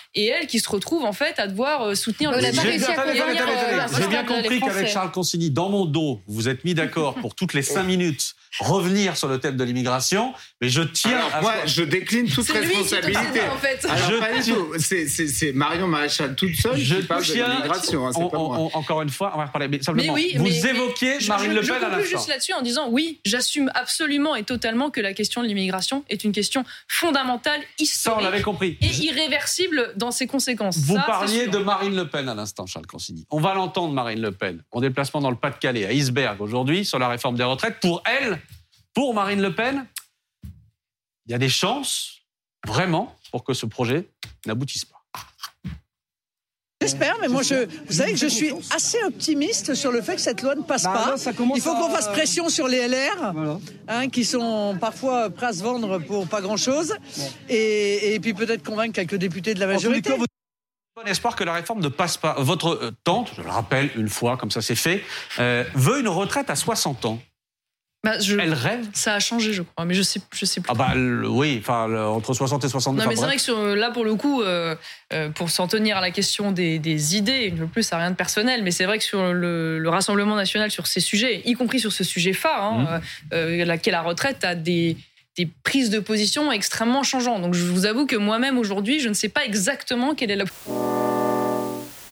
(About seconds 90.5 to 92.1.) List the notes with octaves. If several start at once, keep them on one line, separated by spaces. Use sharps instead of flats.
B2 G#3 D4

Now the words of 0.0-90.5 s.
et elle qui se retrouve en fait à devoir soutenir J'ai pas bien, euh, compris qu'avec. Charles Consigny, dans mon dos, vous vous êtes mis d'accord pour toutes les cinq minutes revenir sur le thème de l'immigration, mais je tiens Alors, à moi, je décline toute C'est lui responsabilité. obsédé, en fait. Alors, Je pas du tiens- tout. C'est- C'est c'est Marion Maréchal toute seule je qui parle de tiens- l'immigration. hein, c'est on- pas moi. on- on- encore une fois, on va reparler. Mais Mais simplement, oui, vous mais- mais évoquiez je- Marine je- Le je Pen à conclus l'instant. juste là-dessus en disant oui, j'assume absolument et totalement que la question de l'immigration est une question fondamentale, Ça, on historique l'avait compris. et irréversible dans ses conséquences. Vous Ça, parliez de Marine Le Pen à l'instant, Charles Consigny. On va l'entendre, Marine Le Pen, en déplacement dans le Pas-de-Calais, à Isberg aujourd'hui, sur la réforme des retraites. Pour elle, pour Marine Le Pen, il y a des chances, vraiment, pour que ce projet n'aboutisse pas. J'espère, mais moi, je, vous savez que je suis assez optimiste sur le fait que cette loi ne passe Bah, pas. Il faut qu'on fasse pression sur les LR, hein, qui sont parfois prêts à se vendre pour pas grand-chose, et, et puis peut-être convaincre quelques députés de la majorité. Bon espoir que la réforme ne passe pas. Votre euh, tante, je le rappelle une fois, comme ça c'est fait, euh, veut une retraite à 60 ans. Bah, je- Elle rêve? Ça a changé, je crois, mais je sais, je sais plus. Ah bah le- oui, enfin le- entre 60 et 69. Non, mais c'est vrai que sur, là, pour le coup, euh, euh, pour s'en tenir à la question des, des idées, une fois de plus, ça n'a rien de personnel, mais c'est vrai que sur le, le Rassemblement national, sur ces sujets, y compris sur ce sujet phare, hein, euh, euh, la, qu'est la retraite, a des, des prises de position extrêmement changeantes. Donc, je vous avoue que moi-même, aujourd'hui, je ne sais pas exactement quelle est la